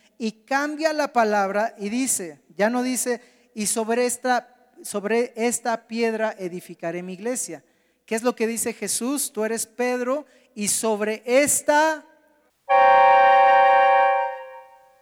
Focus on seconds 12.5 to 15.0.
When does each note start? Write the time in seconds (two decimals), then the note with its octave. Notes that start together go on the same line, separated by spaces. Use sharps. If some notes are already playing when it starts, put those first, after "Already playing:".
12.70 C5 C#5 G5 A#5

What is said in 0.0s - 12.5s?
y cambia la palabra y dice, ya no dice, y sobre esta, sobre esta piedra edificaré mi iglesia. ¿Qué es lo que dice Jesús? Tú eres Pedro y sobre esta